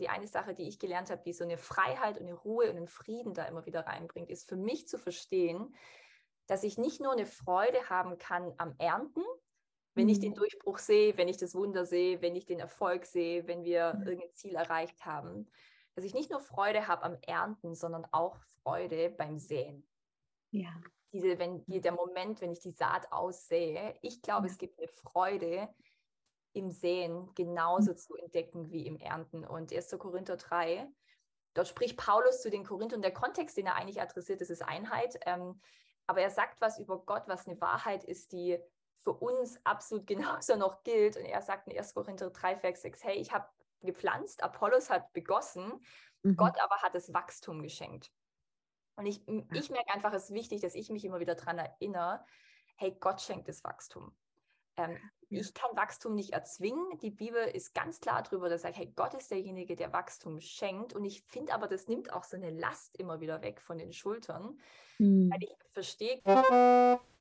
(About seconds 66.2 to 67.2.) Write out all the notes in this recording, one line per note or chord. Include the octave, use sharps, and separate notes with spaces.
G3
C4
C5
B3